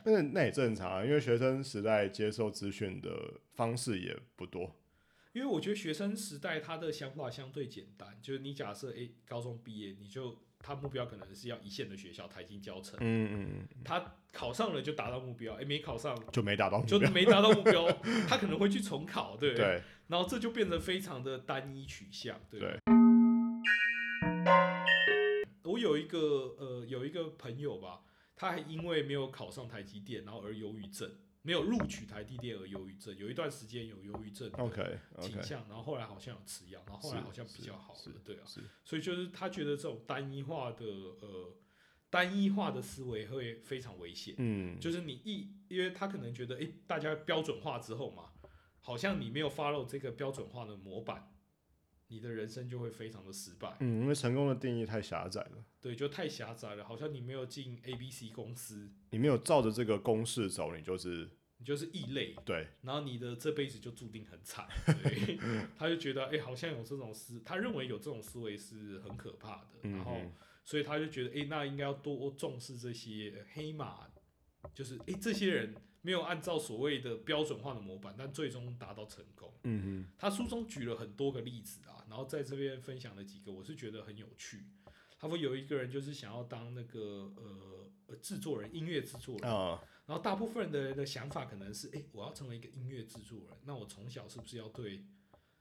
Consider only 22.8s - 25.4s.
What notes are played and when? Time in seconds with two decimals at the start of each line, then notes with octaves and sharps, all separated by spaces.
22.87 A#3
23.64 F#6 G#6 A#6 D7 D#7 F7
24.22 F3
24.46 C5 C#5 D#5 F#5 A#5 C6
24.86 A6 A#6 E7 F7 G7
25.08 G#4